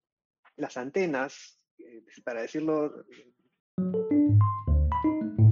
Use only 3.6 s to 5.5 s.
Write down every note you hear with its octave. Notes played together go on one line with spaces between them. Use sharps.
F#3
A4
D4
G#2
C6
D2
B5
D#4
A3
A2